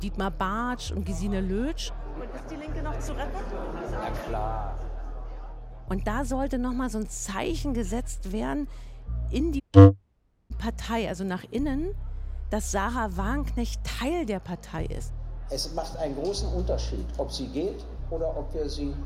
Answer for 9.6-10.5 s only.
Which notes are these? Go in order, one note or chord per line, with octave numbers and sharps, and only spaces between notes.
G2